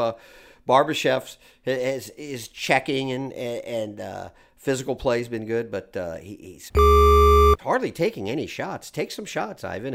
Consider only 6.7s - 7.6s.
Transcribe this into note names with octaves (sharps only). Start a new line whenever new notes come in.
D2 G#4 D6